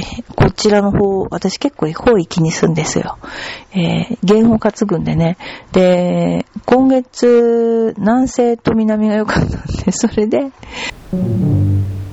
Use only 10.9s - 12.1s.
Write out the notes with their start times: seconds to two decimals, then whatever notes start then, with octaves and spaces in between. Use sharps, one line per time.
11.13 F#3
11.23 A#2
11.32 A2
11.42 D3
11.52 G2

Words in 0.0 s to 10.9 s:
こちらの方、私結構方域に住んですよ。えー、言語担ぐんでね。で、今月、南西と南が良かったんで、それで